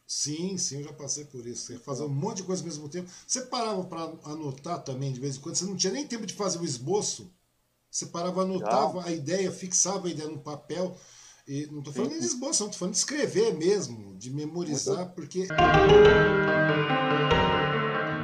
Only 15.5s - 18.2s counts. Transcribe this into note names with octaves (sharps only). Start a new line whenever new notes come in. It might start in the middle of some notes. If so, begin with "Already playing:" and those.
Already playing: D#3
F4
D#3
G4
G3 G#4
D#3 A4
G3
D#3
D3
C4
D3
F#3 A#4
D3
A3
D#3